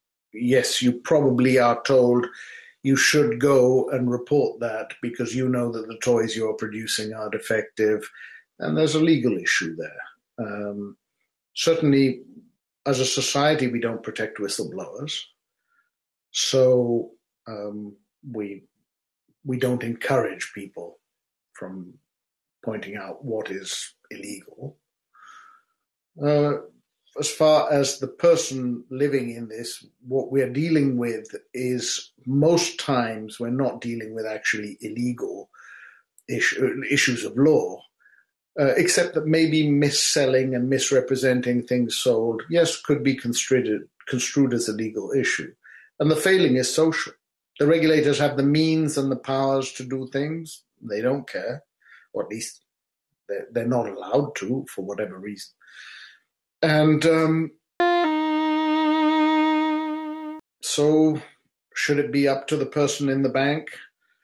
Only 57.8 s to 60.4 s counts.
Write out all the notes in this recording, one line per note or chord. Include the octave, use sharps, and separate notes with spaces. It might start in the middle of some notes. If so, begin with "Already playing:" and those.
Already playing: F4
D#4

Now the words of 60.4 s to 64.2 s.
so, should it be up to the person in the bank